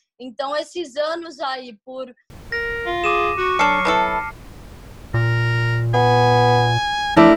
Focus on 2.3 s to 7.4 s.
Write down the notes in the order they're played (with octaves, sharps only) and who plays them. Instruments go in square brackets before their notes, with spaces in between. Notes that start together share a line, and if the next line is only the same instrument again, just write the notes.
[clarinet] A#4 [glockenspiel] A#6
[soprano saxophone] F4
[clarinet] G#4 [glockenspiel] D6 D#7 E7
[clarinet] F#4 [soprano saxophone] C#6
[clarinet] F#3 [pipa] D4 A4 [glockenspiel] F6 C7 C#7
[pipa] B3 E4 A4 [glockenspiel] A5
[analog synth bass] A#2 [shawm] A#4
[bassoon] B3 [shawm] G#5
[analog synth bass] F3 [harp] A3 E4 D5 [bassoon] D4 [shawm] A#4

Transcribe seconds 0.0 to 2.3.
Então, esses anos aí, por